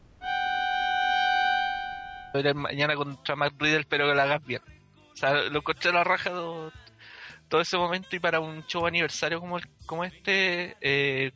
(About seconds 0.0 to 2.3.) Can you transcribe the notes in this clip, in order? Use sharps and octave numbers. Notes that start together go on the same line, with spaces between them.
F#5 G5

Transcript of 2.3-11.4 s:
a ver mañana contra Matt Riddle, pero que lo hagas bien. O sea, lo encontré a la raja todo ese momento y para un show aniversario como, el- como este, eh,